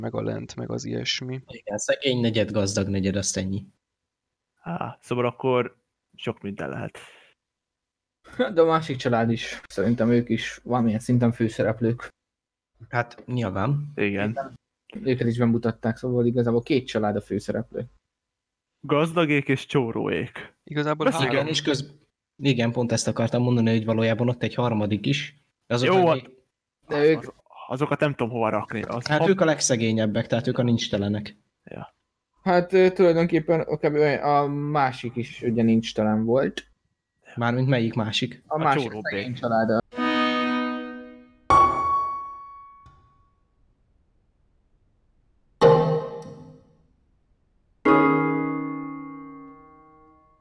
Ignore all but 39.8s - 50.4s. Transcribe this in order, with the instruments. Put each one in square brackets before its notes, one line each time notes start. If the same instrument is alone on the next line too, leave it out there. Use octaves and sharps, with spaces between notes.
[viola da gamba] B3 D#4
[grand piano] C#6
[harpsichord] C3 D#3 G3 C4
[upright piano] D#3 D#6 [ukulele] C#4 G#4 B4 [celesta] C#6 C7